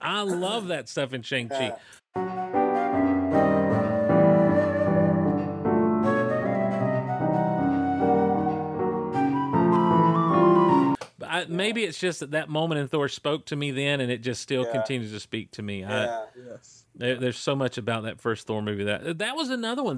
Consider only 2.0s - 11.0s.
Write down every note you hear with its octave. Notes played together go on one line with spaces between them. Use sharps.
F#3 F#5
F#5
B3 D4 G4 G5
F5
F#2 E5
D#3 G3 C4 D#5
A2 D5
E3 G3 B3
G2
E3 G3
D3
F#3 A3 D4 F4
B2 C#5
D#5
G3 C4 F5
E5
E5
C3 D#5
F#5
E3 G3 C4 D#4
F#5
F#2
D#3 G3 A#3
D#3
F#3 A#3
C#3 G5
B5
F3 A3 A#5
C6
B5
E3
D6
G3 C4 F4 C#6
C6
B5
C#3 A#5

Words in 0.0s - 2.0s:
I love that stuff in Shang Chi.